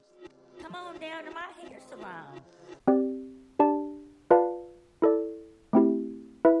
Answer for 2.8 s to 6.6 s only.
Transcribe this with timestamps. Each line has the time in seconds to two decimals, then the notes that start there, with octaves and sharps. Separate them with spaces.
2.87 C4 G4 D5
3.59 D4 G4 D5 A5
4.31 F4 B4 D5 F5 A5
5.02 E4 A4 D5
5.73 A3 C4 E4 G4
6.45 E4 B4 E5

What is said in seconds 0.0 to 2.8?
come on down to my hair salon.